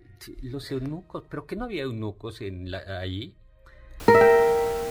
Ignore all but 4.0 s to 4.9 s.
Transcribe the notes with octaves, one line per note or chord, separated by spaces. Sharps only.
A#4
E5
G5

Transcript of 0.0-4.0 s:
los eunucos, pero que no había eunucos en la, ahí.